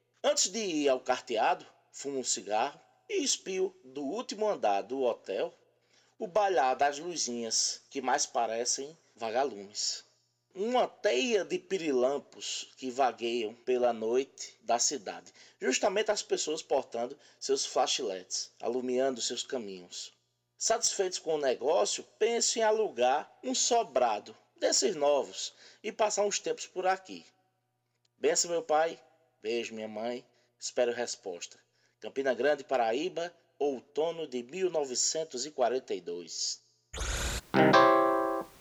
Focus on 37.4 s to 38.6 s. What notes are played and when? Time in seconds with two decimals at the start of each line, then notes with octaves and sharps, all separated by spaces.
37.54 C2 C3 D#3
37.73 E4 G4 C5 C#5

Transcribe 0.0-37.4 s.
Antes de ir ao carteado, fumo um cigarro e espio do último andar do hotel o balhar das luzinhas que mais parecem vagalumes uma teia de pirilampos que vagueiam pela noite da cidade, justamente as pessoas portando seus flashlights, alumiando seus caminhos. Satisfeitos com o negócio, penso em alugar um sobrado desses novos e passar uns tempos por aqui. Benção, meu pai. Beijo, minha mãe. Espero resposta. Campina Grande, Paraíba, outono de 1942.